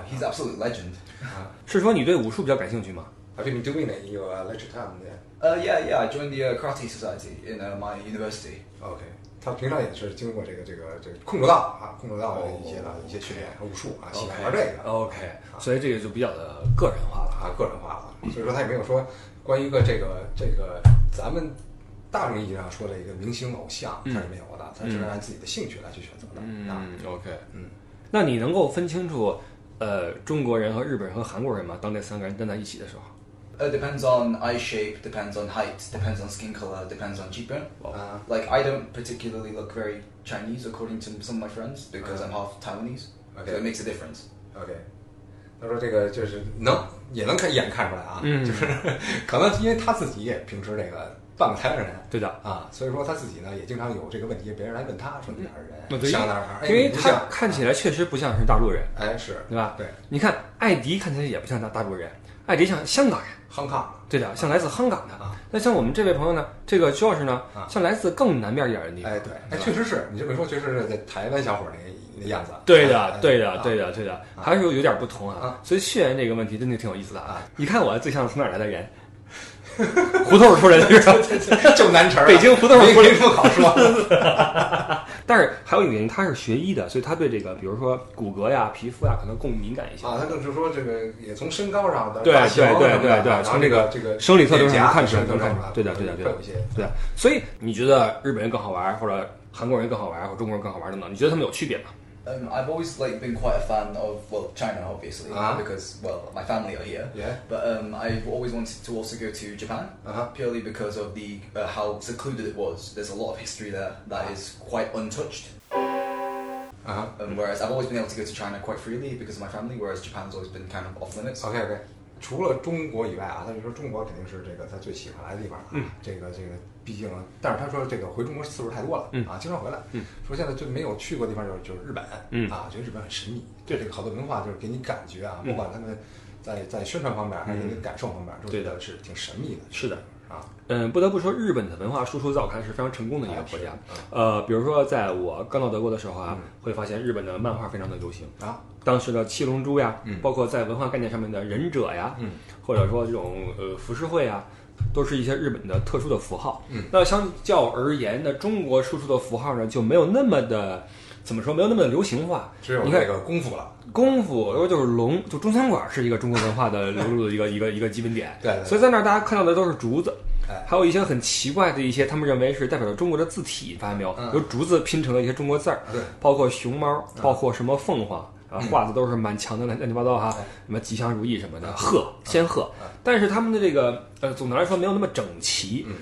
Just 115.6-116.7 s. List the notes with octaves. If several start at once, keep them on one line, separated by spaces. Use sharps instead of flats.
C4 G4 B4 C#5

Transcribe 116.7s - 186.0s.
啊 Um, whereas I've always been able to go to China quite freely because of my family, whereas Japan's always been kind of off limits. OK OK，除了中国以外啊，他就说中国肯定是这个他最喜欢来的地方啊。嗯。这个这个，毕竟，但是他说这个回中国次数太多了，嗯。啊，经常回来。嗯。说现在就没有去过地方就是就是日本，嗯。啊，觉得日本很神秘，对这个好多文化就是给你感觉啊，嗯。不管他们在在宣传方面还是你的感受方面，都觉得是挺神秘的。是的，啊，嗯，不得不说，日本的文化输出在我看是非常成功的一个国家啊。呃，比如说在我刚到德国的时候啊嗯，会发现日本的漫画非常的流行。啊，当时的七龙珠呀，嗯包括在文化概念上面的忍者呀，嗯或者说这种呃浮世绘啊，都是一些日本的特殊的符号。嗯那相较而言呢，中国输出的符号呢就没有那么的怎么说，没有那么的流行化。只有那个功夫了。功夫，然后就是龙，就中餐馆是一个中国文化的流入的一个一个一个基本点。对对对。所以在那儿大家看到的都是竹子，哎。还有一些很奇怪的一些，他们认为是代表着中国的字体，发现没有？嗯。由竹子拼成了一些中国字儿，对。包括熊猫，包括什么凤凰。画的都是满墙的乱乱七八糟哈，哎。什么吉祥如意什么的，鹤仙鹤。嗯，但是他们的这个呃，总的来说没有那么整齐嗯。